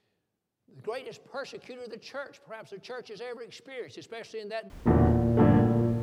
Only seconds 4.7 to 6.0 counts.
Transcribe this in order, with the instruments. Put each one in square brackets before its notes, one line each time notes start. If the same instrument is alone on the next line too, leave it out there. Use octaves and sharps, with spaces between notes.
[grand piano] E1 E2 D3 A3 [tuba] A#2
[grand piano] A1 G2 D3 F3 A3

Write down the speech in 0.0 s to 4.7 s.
the greatest persecutor of the church, perhaps the church has ever experienced, especially in that